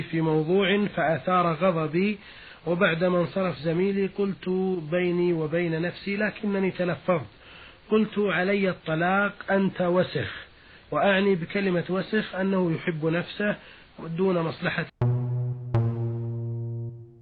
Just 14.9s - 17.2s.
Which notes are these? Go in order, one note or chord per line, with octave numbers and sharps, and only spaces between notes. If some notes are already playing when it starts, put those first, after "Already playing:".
B2
A#2